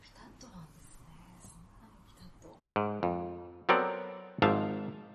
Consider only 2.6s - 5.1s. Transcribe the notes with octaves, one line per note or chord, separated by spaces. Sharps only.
G#2
F2
F#3 B3 C4 A4 A#4 D5
G#1 G#2 F3 E5 F5 A5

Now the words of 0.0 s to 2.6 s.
ピタッとなんですね。そんなにピタッと。